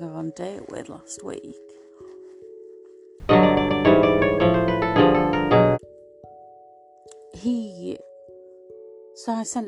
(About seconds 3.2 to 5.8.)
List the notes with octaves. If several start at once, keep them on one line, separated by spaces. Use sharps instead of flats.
G2 D3 F#3 D#5
D5
D5
D5
G#2 E3 G3 C#5
D5
C#5
A2 F3 C#5
C5
B4
A4
G2 D3 F3 G#4
A4
A#4
B2 F#3 G#4